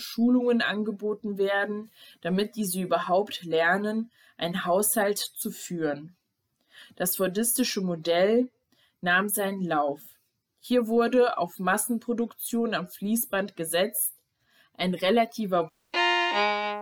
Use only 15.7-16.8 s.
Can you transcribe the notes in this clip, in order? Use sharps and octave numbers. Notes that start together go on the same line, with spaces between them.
F4 A#5
G#3